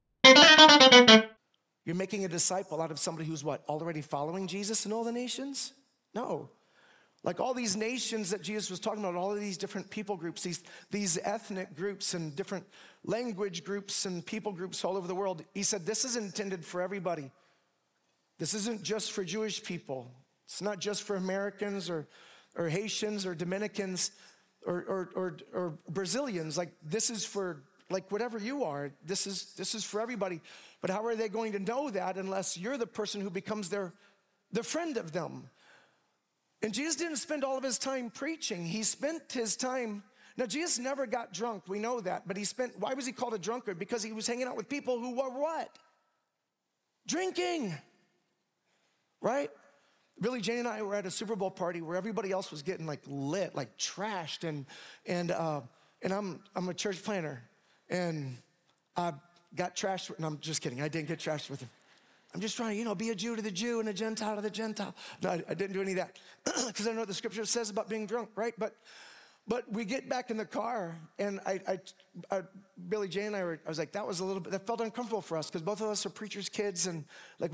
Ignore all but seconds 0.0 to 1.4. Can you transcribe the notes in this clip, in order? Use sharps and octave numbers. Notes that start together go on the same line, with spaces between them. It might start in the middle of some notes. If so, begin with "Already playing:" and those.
C4
D4
E4
D#4
D#4
D4
C4
B3
A3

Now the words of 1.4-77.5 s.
You're making a disciple out of somebody who's what? Already following Jesus in all the nations? No. Like all these nations that Jesus was talking about, all of these different people groups, these, these ethnic groups and different language groups and people groups all over the world, he said, This is intended for everybody. This isn't just for Jewish people. It's not just for Americans or, or Haitians or Dominicans or, or, or, or Brazilians. Like, this is for like whatever you are this is this is for everybody. But how are they going to know that unless you're the person who becomes their the friend of them? And jesus didn't spend all of his time preaching. He spent his time now jesus never got drunk we know that but he spent why was he called a drunkard? Because he was hanging out with people who were what? Drinking right? Billy Jane and I were at a Super Bowl party where everybody else was getting like lit, like trashed, and and uh, and I'm I'm a church planter, and I got trashed. And I'm just kidding. I didn't get trashed with him. I'm just trying to, you know, be a Jew to the Jew and a Gentile to the Gentile. No, I, I didn't do any of that because I know what the scripture says about being drunk, right? But but we get back in the car, and I, I, I Billy Jane and I were, I was like, that was a little bit, that felt uncomfortable for us because both of us are preachers' kids, and like